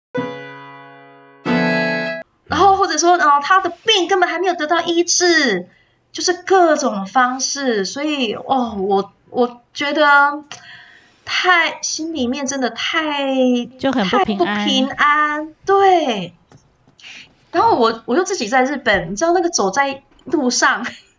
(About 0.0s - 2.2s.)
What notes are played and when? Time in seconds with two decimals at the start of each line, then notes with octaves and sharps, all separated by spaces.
0.15 C#3 B4
1.46 D3 F3 B3 E5 G#5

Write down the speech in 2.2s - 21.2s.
然后或者说啊，他的病根本还没有得到医治，就是各种方式。所以哦，我。我觉得太心里面真的太就很不平安，对。然后我我又自己在日本，你知道那个走在路上，